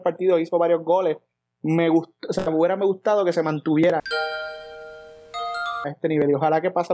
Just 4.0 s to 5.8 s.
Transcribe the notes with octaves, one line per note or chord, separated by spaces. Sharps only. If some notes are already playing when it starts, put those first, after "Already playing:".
G6
A#4 D#5 G5 F6
A#4 F5 D#6
F6
D6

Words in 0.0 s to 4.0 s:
partidos, hizo varios goles, me gustó, o sea, hubiera me gustado que se mantuviera